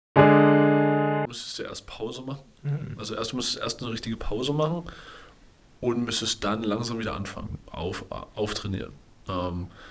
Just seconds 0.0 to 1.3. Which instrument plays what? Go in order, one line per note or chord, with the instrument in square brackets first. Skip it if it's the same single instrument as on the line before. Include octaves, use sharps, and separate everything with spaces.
[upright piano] D3 G#3 D4 G#4